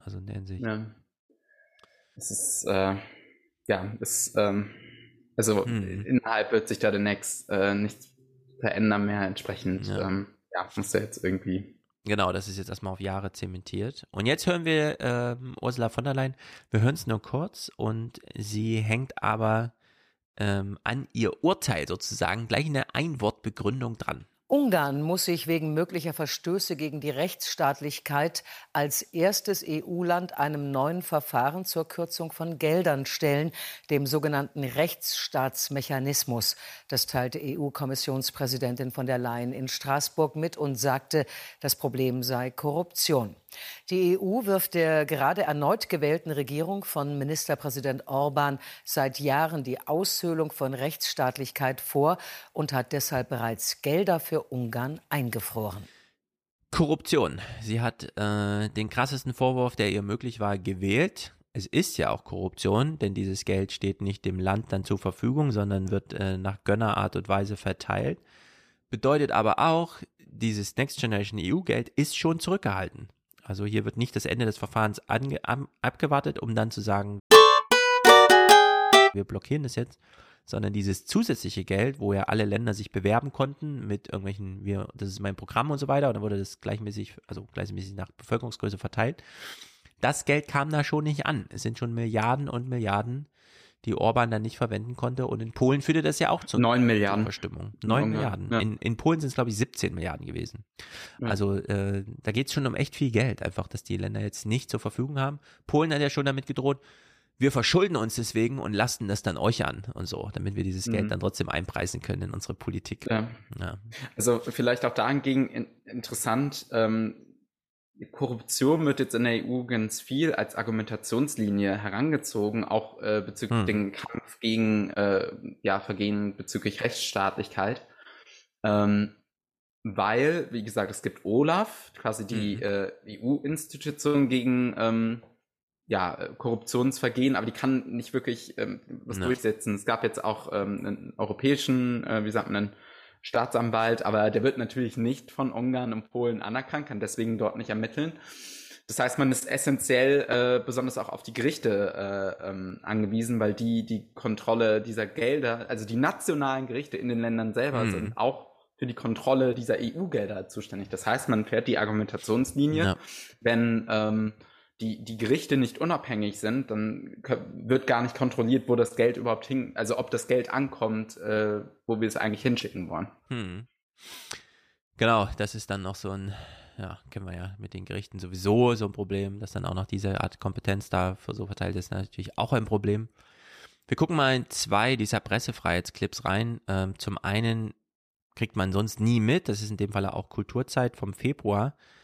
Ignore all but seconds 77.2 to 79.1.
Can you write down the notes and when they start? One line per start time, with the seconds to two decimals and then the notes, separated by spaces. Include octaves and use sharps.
77.31 A4 C5 D5 C#6
77.71 B4
78.05 F#4 A#4 D5
78.30 F#4 G#4
78.49 G#4 G5
78.93 G4 E5